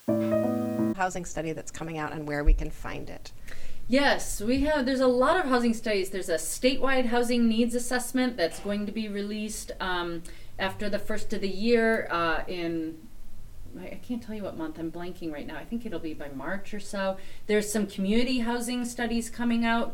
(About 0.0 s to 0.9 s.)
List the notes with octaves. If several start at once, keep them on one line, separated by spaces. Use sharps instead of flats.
A2 D5
D#5
B3
A2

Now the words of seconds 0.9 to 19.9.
housing study that's coming out and where we can find it. Yes, we have. There's a lot of housing studies. There's a statewide housing needs assessment that's going to be released um, after the first of the year uh, in. I I can't tell you what month. I'm blanking right now. I think it'll be by March or so. There's some community housing studies coming out.